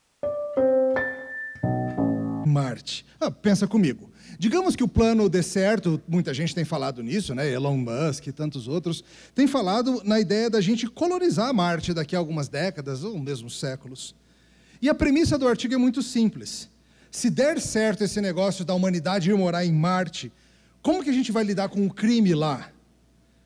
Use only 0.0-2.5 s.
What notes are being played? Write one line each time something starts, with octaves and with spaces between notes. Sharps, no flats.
D5
C4
A6
B1
A1